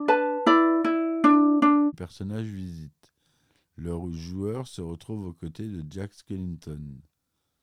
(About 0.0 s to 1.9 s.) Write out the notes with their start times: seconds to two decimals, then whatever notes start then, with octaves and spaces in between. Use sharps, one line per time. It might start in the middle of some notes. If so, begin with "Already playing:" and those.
Already playing: D4
0.08 B4 A5
0.46 E4 D5
0.85 E4
1.24 D4
1.62 D4